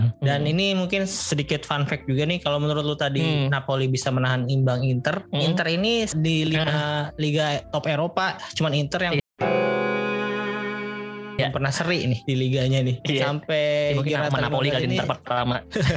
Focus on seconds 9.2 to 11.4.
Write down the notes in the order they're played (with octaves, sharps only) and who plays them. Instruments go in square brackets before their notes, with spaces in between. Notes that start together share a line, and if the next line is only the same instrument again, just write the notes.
[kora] C3 E3 F#3 [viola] G#3